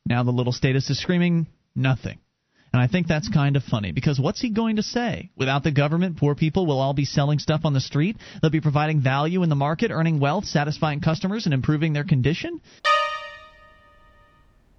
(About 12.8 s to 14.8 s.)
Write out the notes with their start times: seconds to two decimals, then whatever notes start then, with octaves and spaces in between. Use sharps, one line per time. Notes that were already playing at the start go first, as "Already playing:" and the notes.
12.85 D5 D#5 A#5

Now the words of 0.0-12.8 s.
Now the little status is screaming nothing. And I think that's kind of funny because what's he going to say? Without the government, poor people will all be selling stuff on the street. They'll be providing value in the market, earning wealth, satisfying customers, and improving their condition.